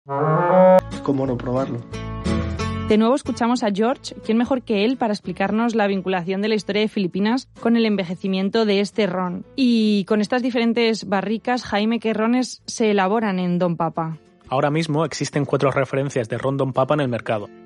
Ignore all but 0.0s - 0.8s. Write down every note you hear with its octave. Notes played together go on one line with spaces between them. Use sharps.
C#3
D#3
F3
F#3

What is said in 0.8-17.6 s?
¿Cómo no probarlo? De nuevo escuchamos a George, ¿quién mejor que él para explicarnos la vinculación de la historia de Filipinas con el envejecimiento de este ron? Y con estas diferentes barricas, Jaime, ¿qué rones se elaboran en Don Papa? Ahora mismo existen cuatro referencias de Rondon Papa en el mercado.